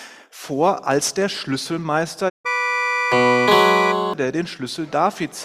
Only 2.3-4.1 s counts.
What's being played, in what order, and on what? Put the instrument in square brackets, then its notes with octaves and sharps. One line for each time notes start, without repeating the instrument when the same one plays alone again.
[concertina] B4 D6
[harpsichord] B2
F#3 G#3